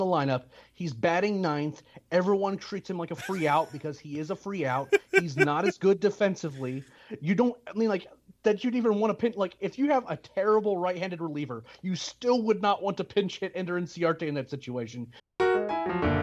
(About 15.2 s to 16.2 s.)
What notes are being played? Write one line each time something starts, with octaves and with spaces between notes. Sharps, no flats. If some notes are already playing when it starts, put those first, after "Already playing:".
F#4 A#4
G#3
E4 G#5
F3 F#3
F#1 A#2 D3